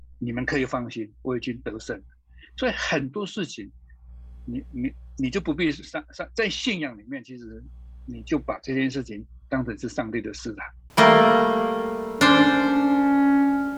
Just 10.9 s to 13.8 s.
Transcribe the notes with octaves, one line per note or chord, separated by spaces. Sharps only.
G3 A3 A#3
C#4 D4 C5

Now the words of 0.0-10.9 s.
你们可以放心，我已经得胜了。所以很多事情，你你你就不必上上在信仰里面，其实你就把这件事情当成是上帝的事了，